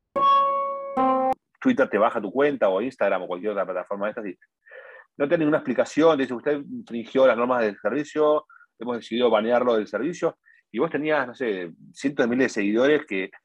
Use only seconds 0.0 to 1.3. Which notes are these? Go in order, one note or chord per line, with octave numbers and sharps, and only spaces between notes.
C#5
C4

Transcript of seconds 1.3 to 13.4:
Twitter te baja tu cuenta o Instagram o cualquier otra plataforma de estas y no tiene ninguna explicación, dice usted infringió las normas del servicio, hemos decidido banearlo del servicio y vos tenías, no sé, cientos de miles de seguidores que,